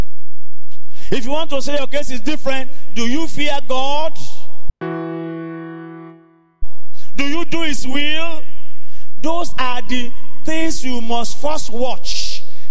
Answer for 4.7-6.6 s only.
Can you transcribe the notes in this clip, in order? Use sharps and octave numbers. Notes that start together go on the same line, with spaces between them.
E3 F#4